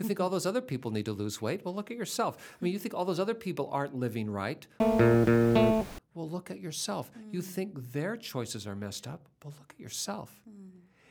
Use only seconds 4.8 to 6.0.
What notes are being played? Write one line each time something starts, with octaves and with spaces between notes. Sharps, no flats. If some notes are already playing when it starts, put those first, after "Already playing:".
Already playing: A3 A#3
A#2
A#2
A3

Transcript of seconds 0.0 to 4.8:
You think all mm-hmm. those other people need to lose weight? Well, look at yourself. I mean, you think all those other people aren't living right?